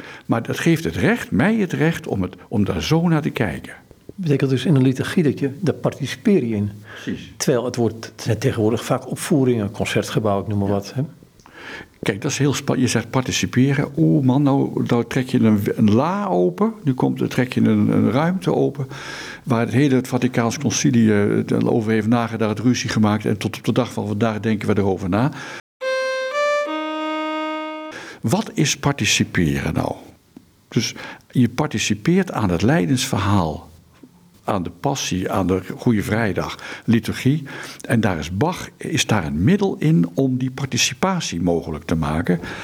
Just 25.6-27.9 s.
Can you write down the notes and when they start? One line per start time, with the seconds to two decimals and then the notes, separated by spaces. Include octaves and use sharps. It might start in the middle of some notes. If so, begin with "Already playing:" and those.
25.82 C5
26.33 D5
26.68 D#4